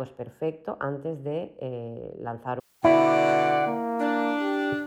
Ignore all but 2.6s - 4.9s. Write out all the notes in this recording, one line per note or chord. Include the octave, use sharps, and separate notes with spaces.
B2 D3 E4 D5 F#5
A#3
D4
G4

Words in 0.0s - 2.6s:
es perfecto antes de eh, lanzar